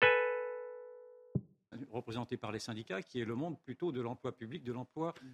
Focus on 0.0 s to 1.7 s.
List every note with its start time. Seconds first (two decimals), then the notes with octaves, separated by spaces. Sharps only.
0.02 A4 B4 G#5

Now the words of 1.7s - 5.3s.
représenté par les syndicats, qui est le monde plutôt de l'emploi public, de l'emploi